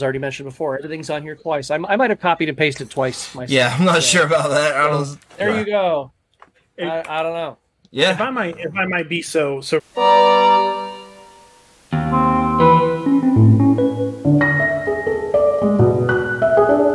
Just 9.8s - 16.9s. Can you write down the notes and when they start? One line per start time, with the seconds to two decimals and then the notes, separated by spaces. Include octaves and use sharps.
9.97 G3 B3 D5 A#5
11.93 D#2
12.12 C4
12.60 E3 B4
13.06 C#4
13.23 C4
13.36 A2
13.60 C#4
13.78 B4
14.25 D3
14.41 A#6
14.60 E5
14.87 G#4
15.07 A4
15.34 D5
15.62 G#3
15.79 B2
16.09 F#6
16.42 E5
16.57 G#4
16.69 D4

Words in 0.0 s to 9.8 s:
already mentioned before. Everything's on here twice. I, I might have copied and pasted twice myself. Yeah, I'm not So, sure about that. I was, There you go. Hey. I, I don't know. If I might, if I might be so so